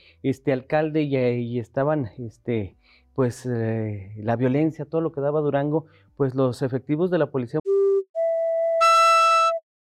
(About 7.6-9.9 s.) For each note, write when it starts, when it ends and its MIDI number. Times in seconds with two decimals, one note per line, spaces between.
7.66 7.98 67
8.16 9.56 76
8.81 9.48 88